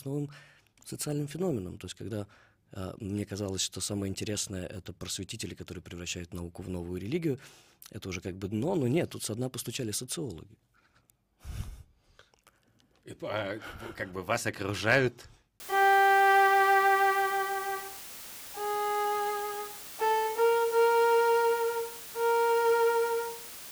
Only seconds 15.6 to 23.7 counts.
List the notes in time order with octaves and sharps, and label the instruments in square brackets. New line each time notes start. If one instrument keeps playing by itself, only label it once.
[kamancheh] G4
G#4
A4
A#4
A#4
A#4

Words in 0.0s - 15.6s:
с новым социальным феноменом, то есть когда а, мне казалось, что самое интересное— это просветители, которые превращают науку в новую религию. Это уже как бы дно, но нет, тут со дна постучали социологи. А, как бы вас окружают